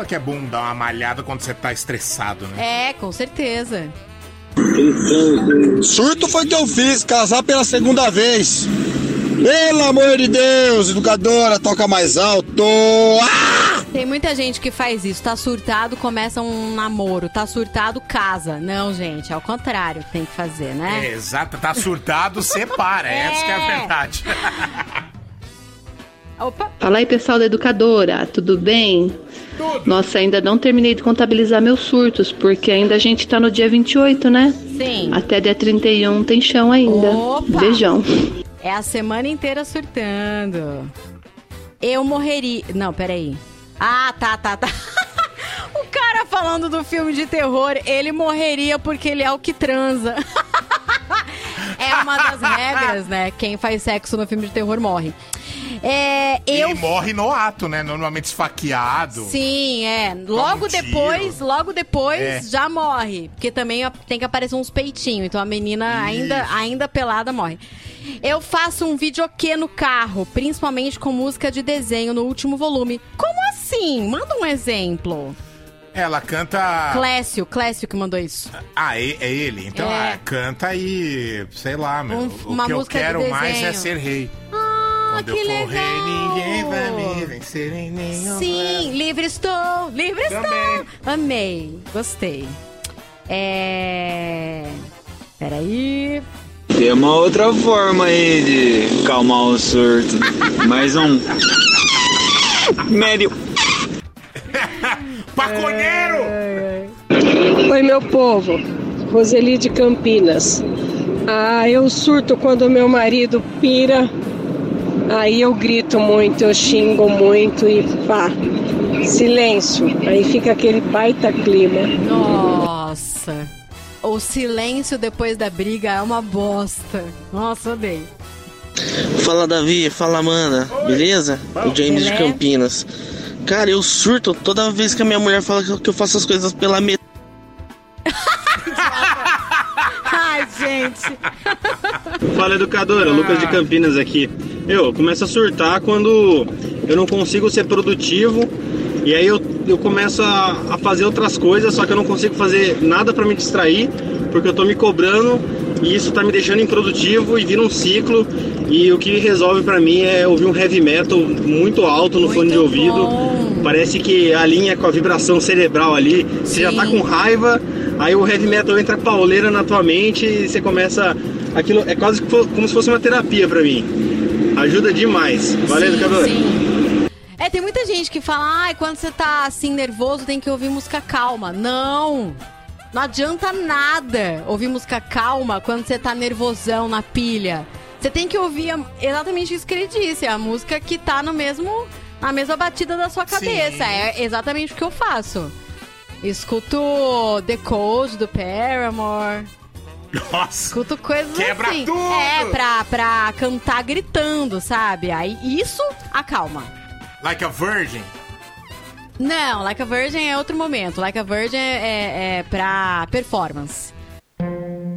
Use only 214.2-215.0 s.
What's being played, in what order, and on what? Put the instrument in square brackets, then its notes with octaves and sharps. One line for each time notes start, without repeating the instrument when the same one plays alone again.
[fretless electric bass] F3